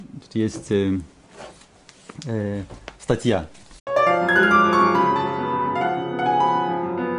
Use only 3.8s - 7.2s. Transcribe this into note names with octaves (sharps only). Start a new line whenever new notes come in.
C#5
D5
F3 F5
F#2
G#6
G#3 F#6
F6
F#2 D6
F3
C#6
F#2
C#3 B5
F#2
A5
F#3
B3
C#3
F#2
F5
F3 F#5
C#3
B3
F#5
C#3 G#5
F3 B5
C#3
F3
F#2
B3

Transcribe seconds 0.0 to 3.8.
тут есть э, э, статья.